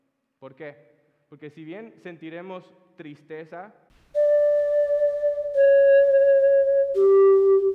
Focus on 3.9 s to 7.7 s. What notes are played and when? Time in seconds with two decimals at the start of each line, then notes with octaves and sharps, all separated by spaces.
4.15 D5
5.55 C#5
6.95 G4